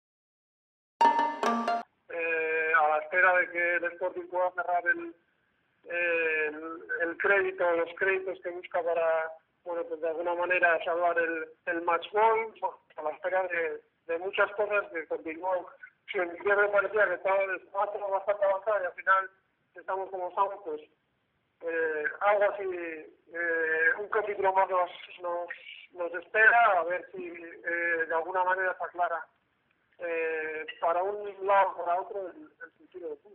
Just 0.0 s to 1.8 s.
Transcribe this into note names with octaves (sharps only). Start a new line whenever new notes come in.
D4 A#5
D4
A3 A#3
F5